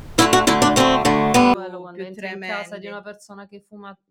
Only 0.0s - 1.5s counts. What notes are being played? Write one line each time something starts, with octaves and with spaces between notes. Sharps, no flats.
D2 D3 A3 E4
F#4
D2 D3 A3 E4
D4
D2 D3 A3 C4
D2 D3 A3
D3 G3 B3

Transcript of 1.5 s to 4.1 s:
quello, quando più entri in casa di tremendi. una persona che fuma,